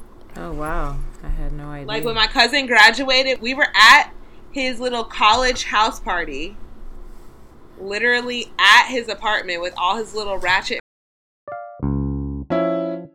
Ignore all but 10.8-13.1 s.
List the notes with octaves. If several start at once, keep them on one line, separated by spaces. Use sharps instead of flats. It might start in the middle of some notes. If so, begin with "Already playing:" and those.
D5 F5
C#2
F3 C#4 E4